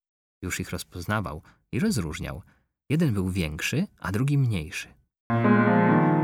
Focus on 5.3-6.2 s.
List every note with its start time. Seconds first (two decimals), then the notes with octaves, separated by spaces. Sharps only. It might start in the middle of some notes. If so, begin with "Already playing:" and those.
Already playing: A#2
5.44 G#3
5.67 F3
5.88 D#3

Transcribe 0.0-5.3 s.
Już ich rozpoznawał i rozróżniał. Jeden był większy, a drugi mniejszy.